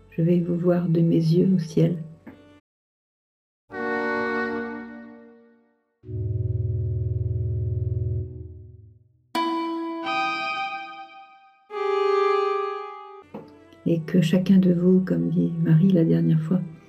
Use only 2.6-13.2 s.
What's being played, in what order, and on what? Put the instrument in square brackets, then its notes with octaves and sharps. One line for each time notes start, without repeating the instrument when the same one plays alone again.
[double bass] A#3 D4 [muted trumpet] F#4
[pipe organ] E2 G#2 B2
[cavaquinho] E4
[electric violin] G5 D#6
[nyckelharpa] G4 G#4